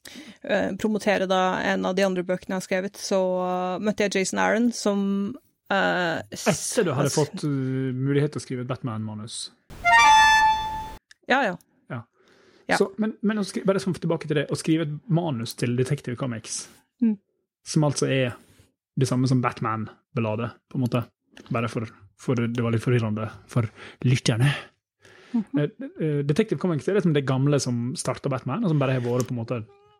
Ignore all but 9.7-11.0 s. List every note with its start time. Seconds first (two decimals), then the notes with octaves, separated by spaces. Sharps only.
9.85 F5
9.91 A#5
9.98 D6
10.04 A5